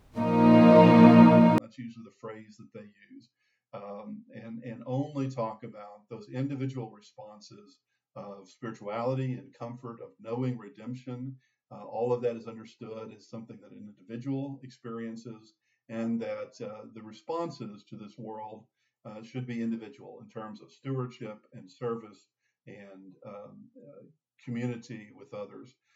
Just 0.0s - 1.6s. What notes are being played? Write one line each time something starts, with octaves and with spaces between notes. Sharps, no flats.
A#2 F3 A#3 D#4